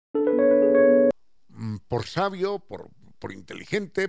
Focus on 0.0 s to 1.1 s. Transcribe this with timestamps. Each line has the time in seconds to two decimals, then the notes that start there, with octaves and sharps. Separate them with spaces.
0.15 D4 A4
0.27 B4
0.33 B3
0.39 C#5
0.51 D4 B4
0.62 G#4
0.69 B3
0.75 C#5
0.86 B3